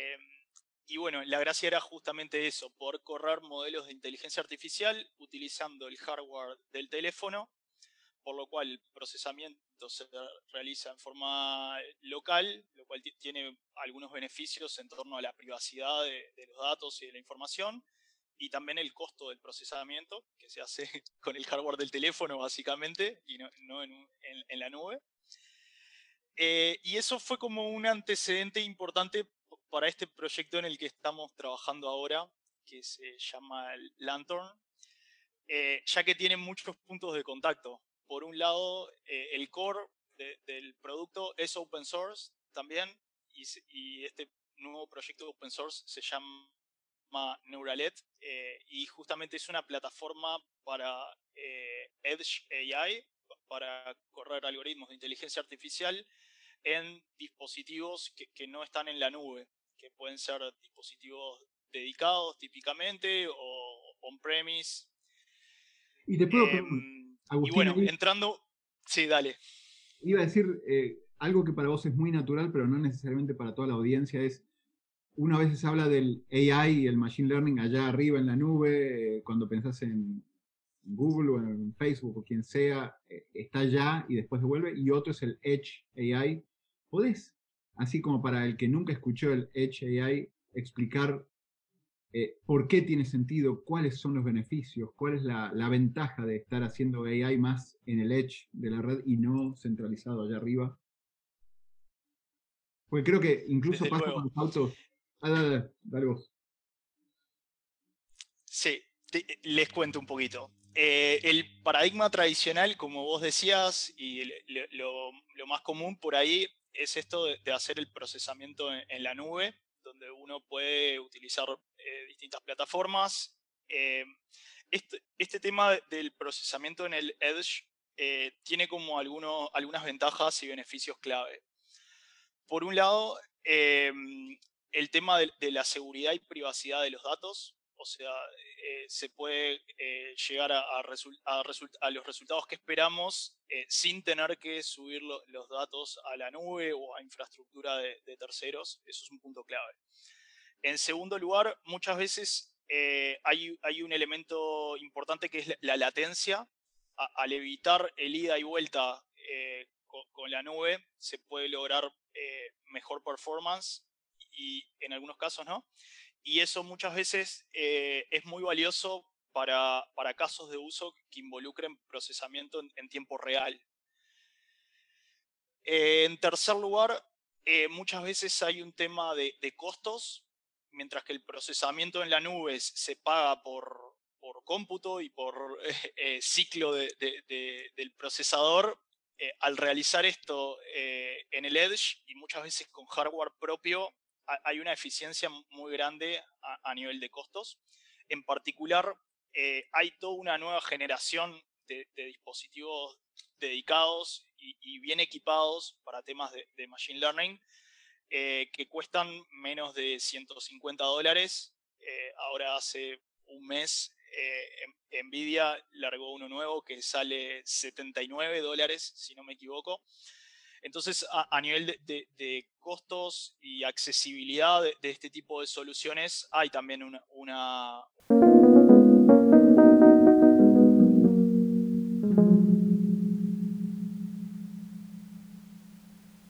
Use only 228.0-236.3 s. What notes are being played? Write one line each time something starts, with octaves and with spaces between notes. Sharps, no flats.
A#3 C#4
F4
B3 D#4
B3
C#4
G#3 B3
A#3 C#4
B3 D#4
D#4 F#4
D#4 F#4
D#4 F#4
B3 D#4
G#3 B3
G#3 B3
F#3 A#3
F#3 A#3
G#3
F#3
F3 G#3
F#3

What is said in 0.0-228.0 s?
y bueno, la gracia era justamente eso, poder correr modelos de inteligencia artificial utilizando el hardware del teléfono, por lo cual procesamiento se realiza en forma local, lo cual tiene algunos beneficios en torno a la privacidad de, los datos y de la información, y también el costo del procesamiento, que se hace con el hardware del teléfono básicamente, y no, en, la nube. Eh, y eso fue como un antecedente importante para este proyecto en el que estamos trabajando ahora, que se llama Lantern, eh, ya que tiene muchos puntos de contacto por un lado, eh, el core del producto es open source también, y, este nuevo proyecto open source se llama Neuralet, eh, y justamente es una plataforma para eh, Edge AI, para correr algoritmos de inteligencia artificial en dispositivos que, no están en la nube. que pueden ser dispositivos dedicados típicamente o on-premise. Y te puedo y bueno, entrando, sí, dale. Iba a decir eh, algo que para vos es muy natural, pero no necesariamente para toda la audiencia, es una vez se habla del AI y el Machine Learning allá arriba en la nube, eh, cuando pensás en Google o en Facebook o quien sea, eh, está allá y después devuelve, y otro es el Edge AI. ¿Podés, así como para el que nunca escuchó el Edge AI, explicar eh, por qué tiene sentido, cuáles son los beneficios, cuál es la, ventaja de estar haciendo AI más en el edge de la red y no centralizado allá arriba. Porque creo que incluso pasa con los autos. Ah, dale, dale, vos. Sí, les cuento un poquito. Eh, el paradigma tradicional, como vos decías, y lo, más común por ahí es esto de, hacer el procesamiento en la nube donde uno puede utilizar eh, distintas plataformas. Eh, este, este, tema del procesamiento en el Edge eh, tiene como algunas ventajas y beneficios clave. Por un lado, el tema de, la seguridad y privacidad de los datos, o sea, se puede llegar a, los resultados que esperamos sin tener que subir los datos a la nube o a infraestructura de, terceros. Eso es un punto clave. En segundo lugar, muchas veces eh, hay, un elemento importante que es la, latencia. al evitar el ida y vuelta eh, con, la nube, se puede lograr eh, mejor performance y en algunos casos no. Y eso muchas veces es muy valioso para, casos de uso que involucren procesamiento en, tiempo real. en tercer lugar, muchas veces hay un tema de costos mientras que el procesamiento en la nube se paga por, por cómputo y por eh, ciclo del procesador, eh, al realizar esto eh, en el Edge y muchas veces con hardware propio, hay una eficiencia muy grande a, nivel de costos. En particular, hay toda una nueva generación de, dispositivos dedicados y, bien equipados para temas de Machine Learning eh, que cuestan menos de 150 dólares. Eh, ahora hace un mes eh, Nvidia largó uno nuevo que sale 79 dólares, si no me equivoco. Entonces, a, nivel de, costos y accesibilidad de, este tipo de soluciones, hay también una,